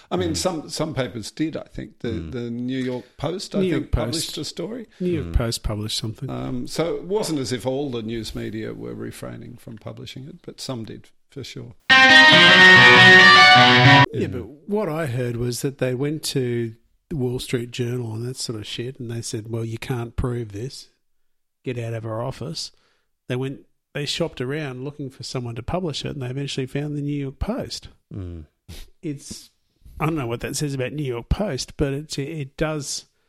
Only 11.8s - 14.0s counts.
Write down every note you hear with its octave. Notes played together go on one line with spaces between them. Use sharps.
C4
D#4
F3
F#3
B2
F#3
D5
F#5
B2
C#3